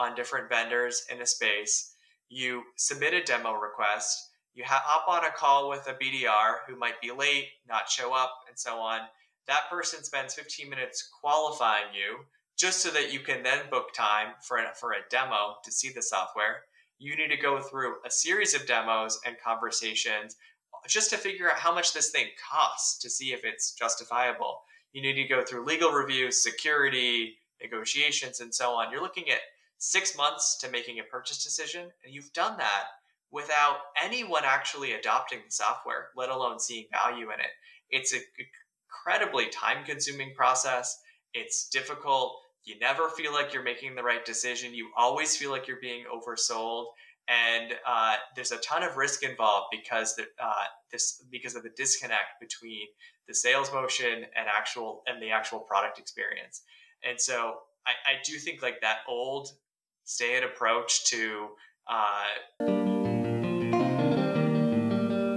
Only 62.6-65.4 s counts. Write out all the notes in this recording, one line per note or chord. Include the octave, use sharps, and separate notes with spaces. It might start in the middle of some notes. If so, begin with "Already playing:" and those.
Already playing: A#3 D4
G3
G3
A#2
A#2
F3
A#2
F4
C3 C4 D#4
D#3 A#3 D4
A#3
G3 C4
D#3 A#3
G3
A2
G3
G3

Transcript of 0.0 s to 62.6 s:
on different vendors in a space, you submit a demo request, you hop on a call with a BDR who might be late, not show up, and so on. That person spends 15 minutes qualifying you just so that you can then book time for a, for a demo to see the software. You need to go through a series of demos and conversations just to figure out how much this thing costs to see if it's justifiable. You need to go through legal reviews, security, negotiations, and so on. You're looking at six months to making a purchase decision, and you've done that without anyone actually adopting the software, let alone seeing value in it. It's an incredibly time consuming process. It's difficult. You never feel like you're making the right decision. You always feel like you're being oversold. and uh, there's a ton of risk involved because the, uh, this because of the disconnect between the sales motion and actual and the actual product experience. And so I, I do think like that old staid approach to uh,